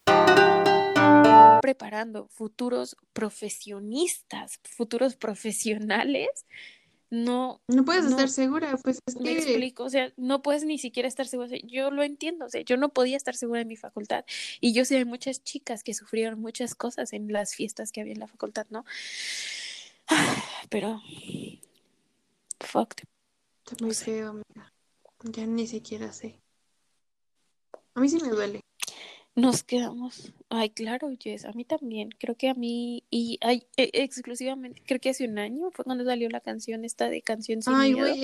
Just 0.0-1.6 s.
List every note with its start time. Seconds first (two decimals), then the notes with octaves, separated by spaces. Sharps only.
0.07 G#2 F3 G4
0.27 F#4
0.37 G4
0.66 G4
0.96 A#2 G3 D4
1.24 A3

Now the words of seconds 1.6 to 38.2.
preparando futuros profesionistas, futuros profesionales, no, No puedes no, estar segura, pues es me que, explico, o sea, no puedes ni siquiera estar segura. O sea, yo lo entiendo, o sea, yo no podía estar segura en mi facultad. Y yo sé de muchas chicas que sufrieron muchas cosas en las fiestas que había en la facultad, ¿no? Pero, fuck. está muy feo, amiga. Ya ni siquiera sé. A mí sí me duele. Nos quedamos. Ay, claro, Jess, a mí también. Creo que a mí, y ay, e- exclusivamente, creo que hace un año fue cuando salió la canción esta de Canción sin Ay, güey,